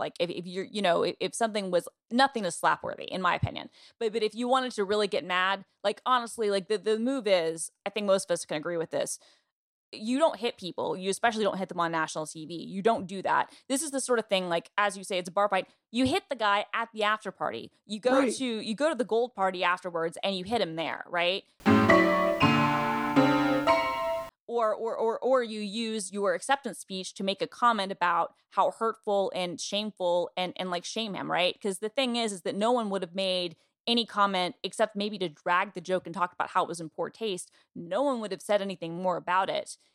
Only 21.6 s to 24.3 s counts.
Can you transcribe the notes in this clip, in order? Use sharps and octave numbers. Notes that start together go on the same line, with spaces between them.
F#2 A2 G#3 C#4
F#3 E4 D5 C#6 B6
A#2 D3 C6 D#7 F7
C#3 C4 D4
E5 A#5 C6 C#7